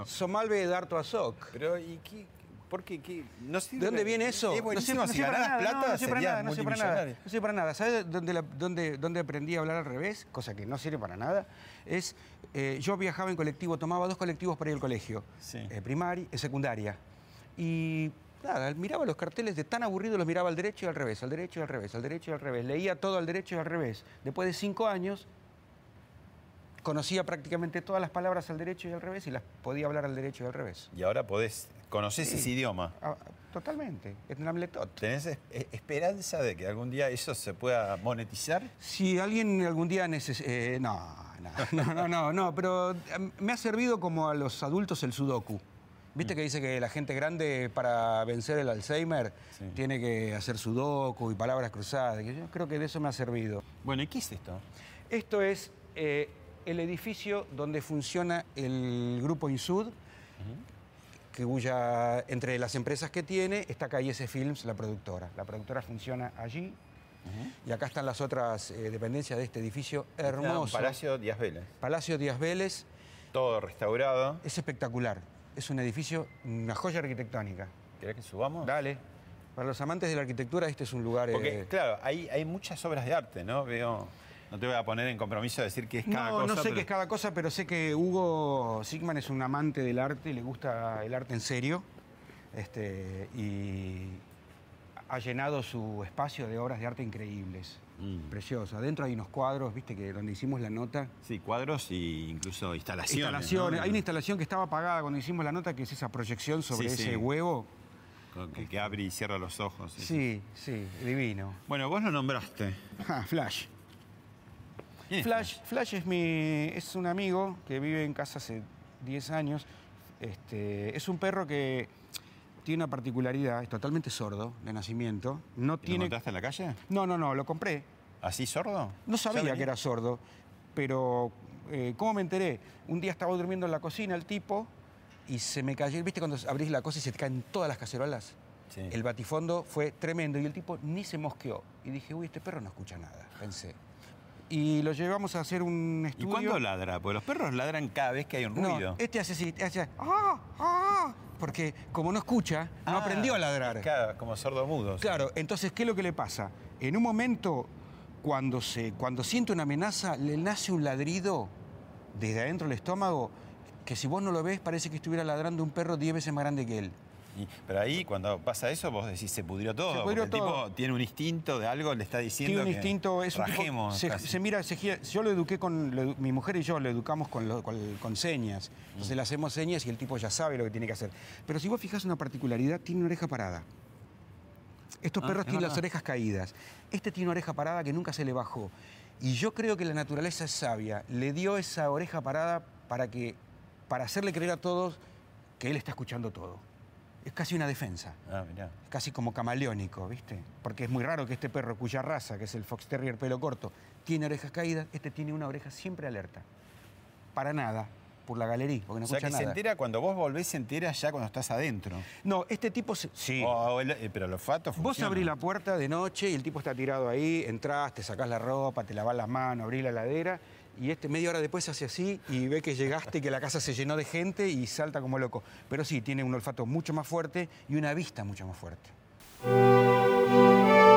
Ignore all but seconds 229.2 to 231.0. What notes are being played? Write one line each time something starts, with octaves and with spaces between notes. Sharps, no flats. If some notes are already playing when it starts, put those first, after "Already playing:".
B2 G3 B3 G4 B4
B2 G3 B3 G4 B4
A4 D5